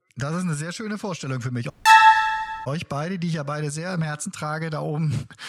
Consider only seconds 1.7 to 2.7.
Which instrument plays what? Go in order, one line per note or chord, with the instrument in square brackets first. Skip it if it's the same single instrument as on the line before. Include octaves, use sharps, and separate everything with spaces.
[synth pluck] A5 E6 G#6 A#6